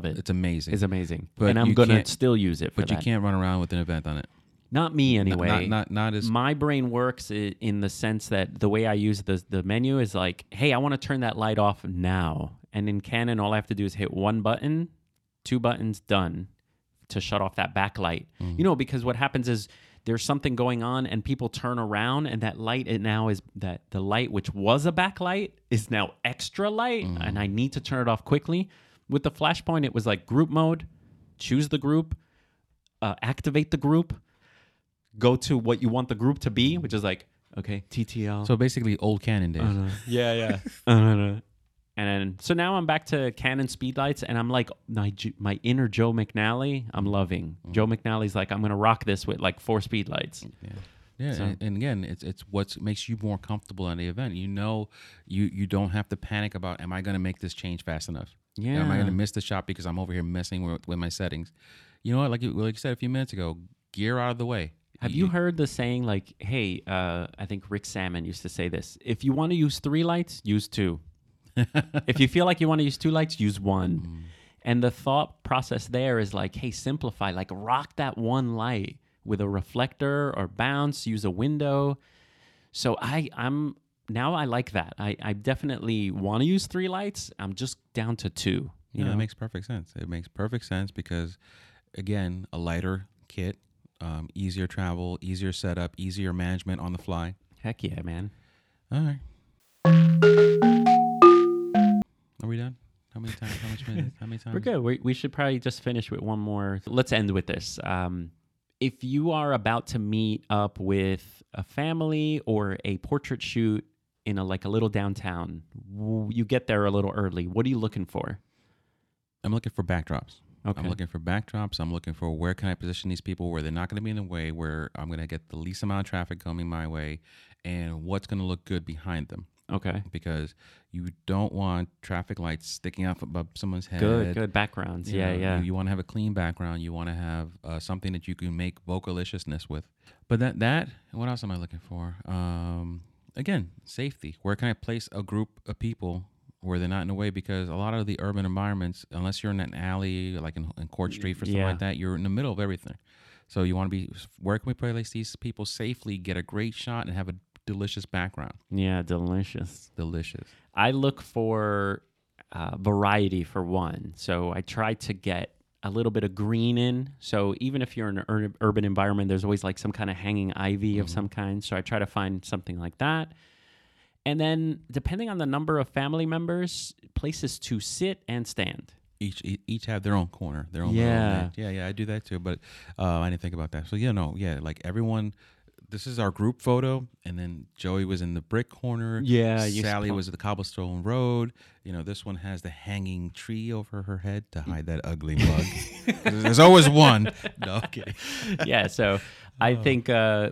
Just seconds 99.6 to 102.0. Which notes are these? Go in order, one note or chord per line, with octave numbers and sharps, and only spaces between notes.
E3
G#4
G#4
A#3
F#5
F4
G#3